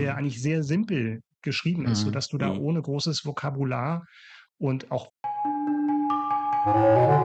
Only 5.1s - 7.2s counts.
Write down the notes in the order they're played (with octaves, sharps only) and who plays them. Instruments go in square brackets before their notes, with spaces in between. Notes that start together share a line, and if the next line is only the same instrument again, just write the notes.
[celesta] G#5
D4
D4
G#5
D6
G#5
G#5
[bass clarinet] G#2
[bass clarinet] A2 [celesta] C#5
[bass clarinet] B2 [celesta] G#5
[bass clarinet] D3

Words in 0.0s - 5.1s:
der eigentlich sehr simpel geschrieben ist, mhm. so dass du da mhm. ohne großes Vokabular und auch